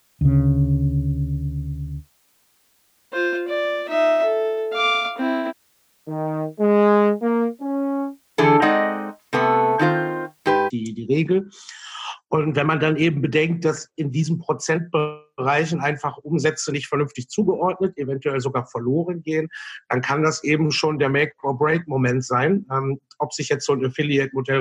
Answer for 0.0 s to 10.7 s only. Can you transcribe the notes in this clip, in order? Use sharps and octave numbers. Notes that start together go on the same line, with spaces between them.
D2 C#3
F4 C5
D5
D#4 E5
A4
F5 D6
C4 E4
D#3
G#3
A#3
C#4
D3 E3 G#4 A4
G#3 C4 D#4 D5 D#5 F#5
C3 A3 B3
D#3 C4 F4 C5
G#2 G4 B4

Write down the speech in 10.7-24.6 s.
die, die Regel. Und wenn man dann eben bedenkt, dass in diesen Prozentbereichen einfach Umsätze nicht vernünftig zugeordnet, eventuell sogar verloren gehen, dann kann das eben schon der Make-or-Break-Moment sein, ähm, ob sich jetzt so ein Affiliate-Modell